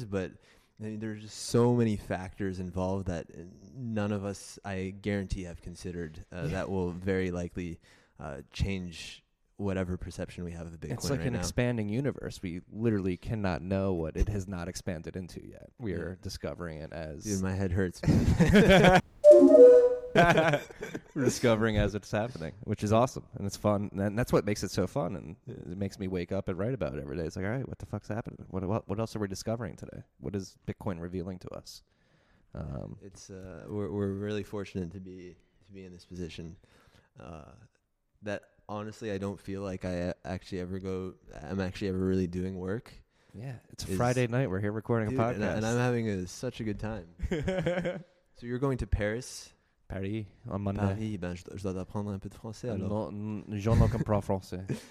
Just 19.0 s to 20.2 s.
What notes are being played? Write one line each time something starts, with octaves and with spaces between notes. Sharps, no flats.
D5
F4
C#4
D#5
B4